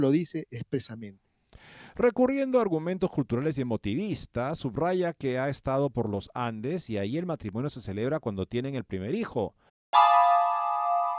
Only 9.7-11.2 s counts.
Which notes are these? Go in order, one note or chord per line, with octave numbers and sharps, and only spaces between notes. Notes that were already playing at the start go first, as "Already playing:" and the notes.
F5 G#5 A5 B5 D6 D#6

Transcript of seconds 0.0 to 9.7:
lo dice expresamente. Recurriendo a argumentos culturales y emotivistas, subraya que ha estado por los Andes y ahí el matrimonio se celebra cuando tienen el primer hijo